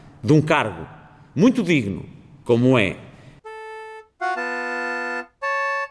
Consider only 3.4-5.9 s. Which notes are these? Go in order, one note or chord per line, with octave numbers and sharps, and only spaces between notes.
A4
F4 F#4 F5 F#5
B3 F4 A5
C#5 A5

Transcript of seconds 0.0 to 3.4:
de um cargo muito digno, como é